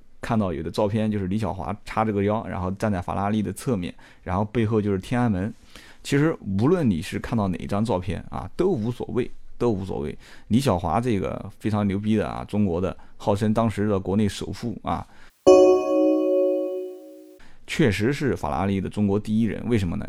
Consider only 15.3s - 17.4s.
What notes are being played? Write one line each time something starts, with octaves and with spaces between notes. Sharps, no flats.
D#4 F#4 C#5